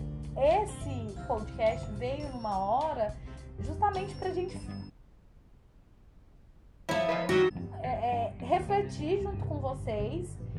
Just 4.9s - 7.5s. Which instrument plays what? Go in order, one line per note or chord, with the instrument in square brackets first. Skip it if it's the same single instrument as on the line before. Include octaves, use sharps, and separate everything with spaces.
[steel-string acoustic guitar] F3 C#5 [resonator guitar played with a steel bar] E4
[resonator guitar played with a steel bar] E2 G#3 B4
[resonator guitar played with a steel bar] D#3 F#3 G3 [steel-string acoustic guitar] F#4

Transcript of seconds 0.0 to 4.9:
esse podcast veio numa hora justamente pra gente